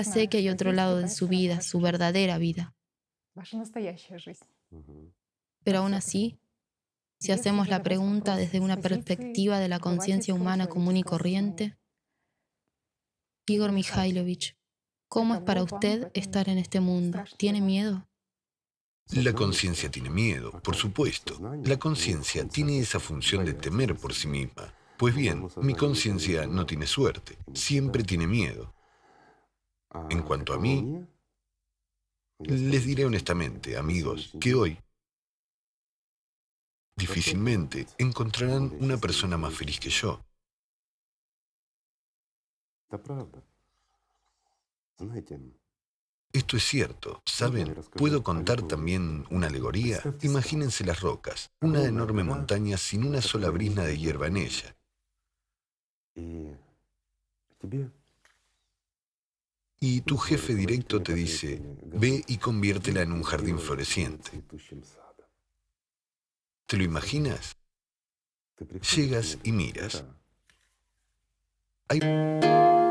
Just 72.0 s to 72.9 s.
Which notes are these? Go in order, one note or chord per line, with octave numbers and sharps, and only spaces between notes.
D#3
A#3 F4 G#4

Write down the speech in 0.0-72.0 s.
sé que hay otro lado de su vida, su verdadera vida. Pero aún así, si hacemos la pregunta desde una perspectiva de la conciencia humana común y corriente, Igor Mikhailovich, ¿cómo es para usted estar en este mundo? ¿Tiene miedo? La conciencia tiene miedo, por supuesto. La conciencia tiene esa función de temer por sí misma. Pues bien, mi conciencia no tiene suerte, siempre tiene miedo. En cuanto a mí, les diré honestamente, amigos, que hoy Difícilmente encontrarán una persona más feliz que yo. Esto es cierto, ¿saben? Puedo contar también una alegoría. Imagínense las rocas, una enorme montaña sin una sola brisna de hierba en ella. Y tu jefe directo te dice, ve y conviértela en un jardín floreciente. ¿Te lo imaginas? Llegas y miras. Hay